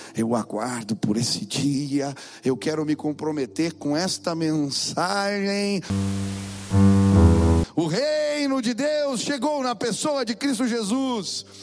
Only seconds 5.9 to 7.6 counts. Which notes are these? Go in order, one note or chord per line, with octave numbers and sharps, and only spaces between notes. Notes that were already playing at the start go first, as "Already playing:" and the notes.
Already playing: G2
G2
E2